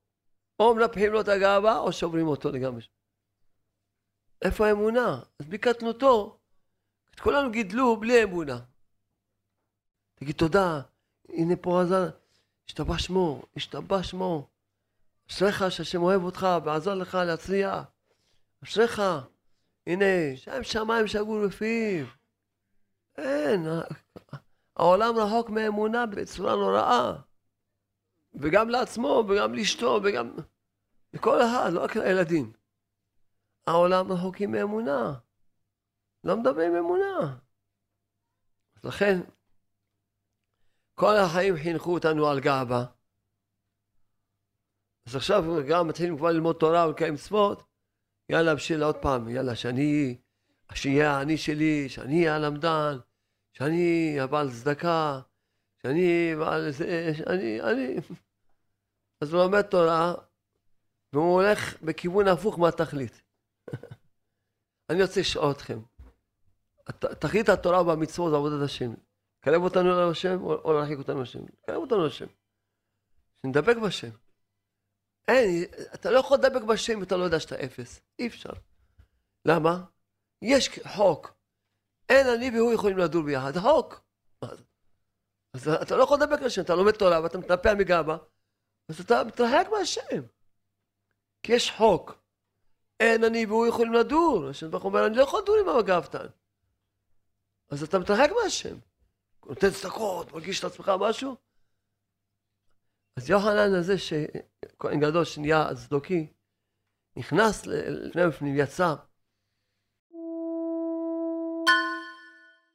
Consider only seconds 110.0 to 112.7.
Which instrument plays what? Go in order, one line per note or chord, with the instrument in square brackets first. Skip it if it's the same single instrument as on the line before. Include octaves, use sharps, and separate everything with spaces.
[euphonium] E4
[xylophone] C6 F#6 A6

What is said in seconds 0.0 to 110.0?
או מנפחים לו את הגאווה, או שוברים אותו לגמרי. איפה האמונה? אז בקטנותו, את כולנו גידלו בלי אמונה. תגיד תודה, הנה פה עזר, השתבח שמו, השתבח שמו. אשריך שהשם אוהב אותך ועזר לך להצליח. אשריך, הנה, שם שמיים שגור בפיו. אין, העולם רחוק מאמונה בצורה נוראה. וגם לעצמו, וגם לאשתו, וגם לכל אחד, לא רק לילדים. העולם רחוקים מאמונה. לא מדברים אמונה. אז לכן, כל החיים חינכו אותנו על גאווה. אז עכשיו גם מתחילים כבר ללמוד תורה ולקיים מצוות, יאללה בשביל עוד פעם, יאללה שאני, שיהיה האני שלי, שאני אהיה הלמדן, שאני הבעל צדקה, שאני בעל זה, שאני, אני... אז הוא לומד תורה, והוא הולך בכיוון הפוך מהתכלית. אני רוצה לשאול אתכם, תכלית התורה והמצוות ועבודת השם, קרב אותנו להשם או להרחיק אותנו להשם? קרב אותנו להשם. שנדבק בשם. אין, אתה לא יכול לדבק בשם אם אתה לא יודע שאתה אפס. אי אפשר. למה? יש חוק. אין אני והוא יכולים לדור ביחד. חוק. אז אתה לא יכול לדבק לשם, אתה לומד תורה ואתה מתנפע מגאווה, אז אתה מתרחק מהשם. כי יש חוק. אין אני והוא יכולים לדור. השם ברוך אומר, אני לא יכול לדור עם הגאוותן. אז אתה מתרחק מהשם. נותן צדקות, מרגיש את עצמך משהו? אז יוחנן הזה, שכהן גדול שנהיה צדוקי, נכנס לפני בפנים, יצא,